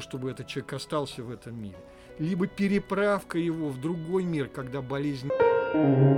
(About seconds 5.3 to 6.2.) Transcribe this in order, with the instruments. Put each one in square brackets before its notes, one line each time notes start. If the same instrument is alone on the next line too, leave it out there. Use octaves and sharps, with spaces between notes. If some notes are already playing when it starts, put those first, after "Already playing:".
Already playing: [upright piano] C5
A#4
[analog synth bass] D#3
C#3
C3
C#3